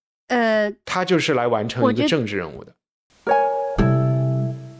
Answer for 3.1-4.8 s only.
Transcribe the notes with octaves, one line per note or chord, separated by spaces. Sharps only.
A#4 C#5 G#5
C3 G3 E4 A4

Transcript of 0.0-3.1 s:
呃，他就是来完成一个政治任务的。